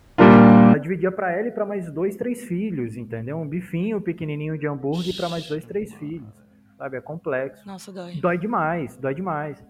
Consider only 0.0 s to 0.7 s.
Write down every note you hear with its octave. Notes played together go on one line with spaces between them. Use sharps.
A#2 G3 A#3 D4 F4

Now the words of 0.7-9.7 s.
Ela dividia para ela e para mais dois, três filhos, entendeu? Um bifinho pequenininho de hambúrguer para mais dois, três filhos sabe? É complexo. Nossa, dói. Dói demais, dói demais.